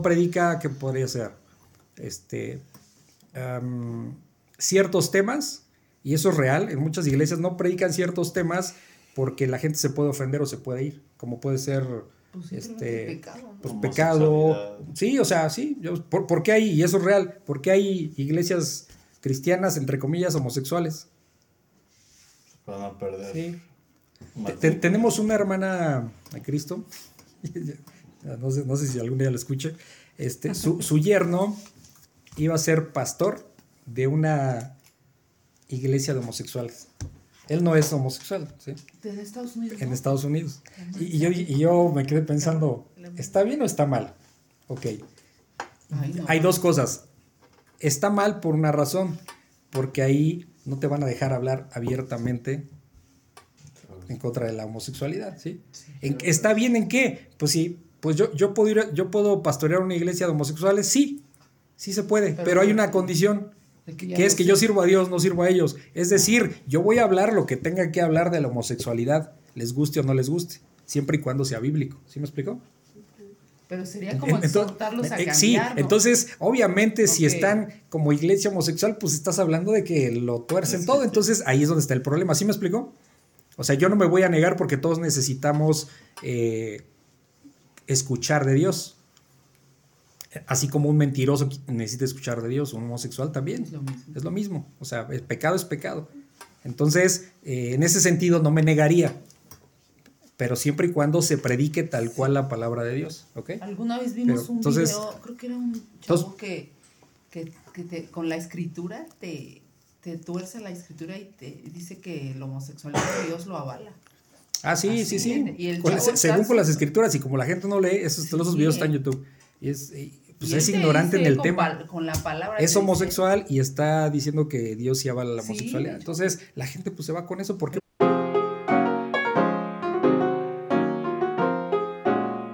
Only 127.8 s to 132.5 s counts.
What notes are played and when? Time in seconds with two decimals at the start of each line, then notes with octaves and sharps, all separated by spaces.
128.00 C3 F3 C4 G#4
128.34 G#4
128.68 C#3 F#3 A#3 C#4 F#5
128.85 A#4
129.14 C#5
129.25 A#4
129.35 F3 G#3 C#4 C5
129.82 F4
129.93 F#4
130.03 C3 D#3 F#3 C4 G#4
130.21 F#4
130.70 D#3 F#3 A#3 C#4
131.04 F4
131.21 F#4
131.38 F3 C4 A#4
131.72 G#4
132.05 A#2 G#3 C#4 F#4